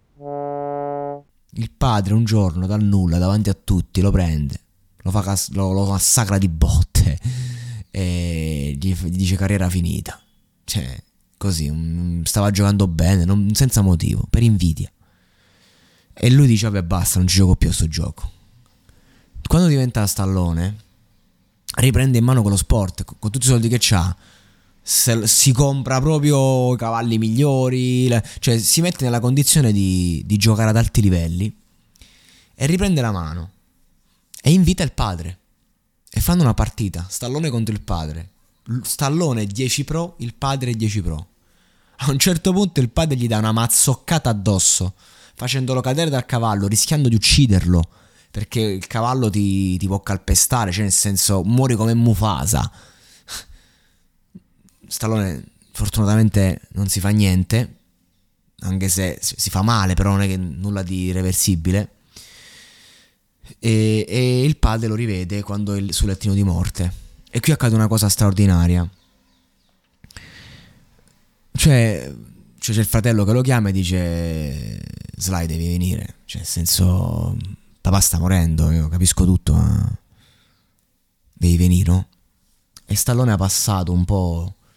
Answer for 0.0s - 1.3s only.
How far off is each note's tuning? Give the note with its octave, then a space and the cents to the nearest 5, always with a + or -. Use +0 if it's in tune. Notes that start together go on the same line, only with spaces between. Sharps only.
D3 -45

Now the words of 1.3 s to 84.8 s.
Il padre un giorno dal nulla, davanti a tutti, lo prende, lo, fa, lo, lo massacra di botte e gli, gli dice carriera finita. Cioè, così, stava giocando bene, non, senza motivo, per invidia. E lui dice, vabbè basta, non ci gioco più a sto gioco. Quando diventa stallone, riprende in mano quello sport, con, tutti i soldi che ha, si compra proprio cavalli migliori, cioè si mette nella condizione di, di giocare ad alti livelli e riprende la mano e invita il padre e fanno una partita, Stallone contro il padre. Stallone 10 pro, il padre 10 pro. A un certo punto il padre gli dà una mazzoccata addosso, facendolo cadere dal cavallo, rischiando di ucciderlo, perché il cavallo ti, ti può calpestare, cioè nel senso muori come Mufasa. Stallone fortunatamente non si fa niente, anche se si fa male, però non è che nulla di irreversibile e, e il padre lo rivede quando è sul lettino di morte. E qui accade una cosa straordinaria. Cioè, cioè c'è il fratello che lo chiama e dice Sly devi venire. Cioè, nel senso, papà sta morendo, io capisco tutto, ma devi venire? E Stallone ha passato un po'